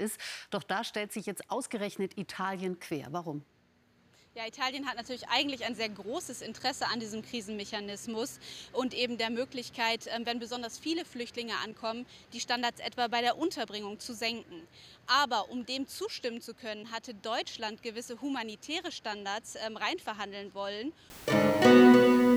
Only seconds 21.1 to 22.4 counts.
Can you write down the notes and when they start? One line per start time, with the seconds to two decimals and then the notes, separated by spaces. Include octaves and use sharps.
21.28 G#2 D3 D5
21.62 B3 F#4
21.94 B3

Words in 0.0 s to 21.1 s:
ist. Doch da stellt sich jetzt ausgerechnet Italien quer. Warum? Ja, Italien hat natürlich eigentlich ein sehr großes Interesse an diesem Krisenmechanismus und eben der Möglichkeit, ähm, wenn besonders viele Flüchtlinge ankommen, die Standards etwa bei der Unterbringung zu senken. Aber um dem zustimmen zu können, hatte Deutschland gewisse humanitäre Standards ähm, reinverhandeln wollen